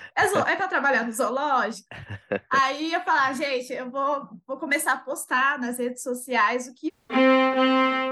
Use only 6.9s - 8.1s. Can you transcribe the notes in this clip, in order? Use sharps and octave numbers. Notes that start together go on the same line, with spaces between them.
C4
C4